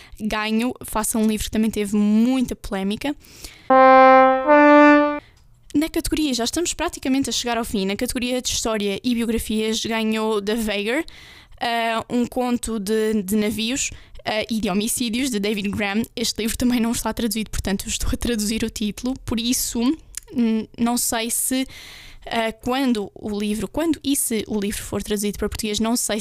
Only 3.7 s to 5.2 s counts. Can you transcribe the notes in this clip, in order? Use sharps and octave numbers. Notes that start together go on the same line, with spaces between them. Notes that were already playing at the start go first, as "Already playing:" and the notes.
Already playing: C4
D4